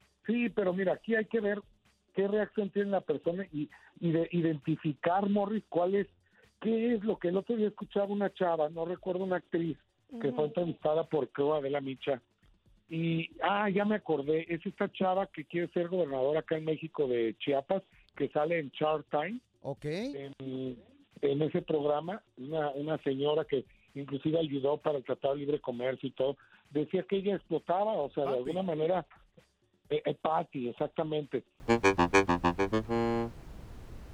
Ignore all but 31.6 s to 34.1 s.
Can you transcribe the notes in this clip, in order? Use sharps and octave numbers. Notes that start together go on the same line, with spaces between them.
A#2
G2
F2
G2
F2
F2
G2
A2
A#2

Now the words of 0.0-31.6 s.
Sí, pero mira, aquí hay que ver qué reacción tiene la persona y, y de identificar, Morris, cuál es, qué es lo que el otro día escuchaba una chava, no recuerdo una actriz, que fue entrevistada por creo Adela Micha, y, ah, ya me acordé, es esta chava que quiere ser gobernadora acá en México de Chiapas, que sale en Shark Time, Ok. en, en ese programa, una, una señora que inclusive ayudó para el Tratado de Libre Comercio y todo, decía que ella explotaba, o sea, de alguna manera, eh, eh, Patty, exactamente.